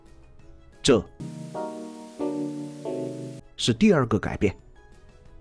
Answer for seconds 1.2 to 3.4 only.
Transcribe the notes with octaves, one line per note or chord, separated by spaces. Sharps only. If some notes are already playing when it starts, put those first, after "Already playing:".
Already playing: C#3 E3 G3 A#3 D#4
G3 A#3 D#4 F#4 A#4
D3 F#3 A#3 D4
C3 D#3 F#3 A3